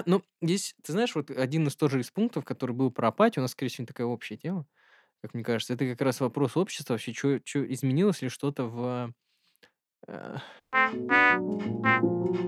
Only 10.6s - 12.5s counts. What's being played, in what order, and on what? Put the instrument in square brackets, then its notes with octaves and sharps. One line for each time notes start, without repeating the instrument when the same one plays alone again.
[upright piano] A3 [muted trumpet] C4
[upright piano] B2
[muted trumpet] B3 [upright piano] D4
[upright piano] F#3
G#3
A#2
[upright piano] A#2 [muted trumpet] C4
[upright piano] F3
F#3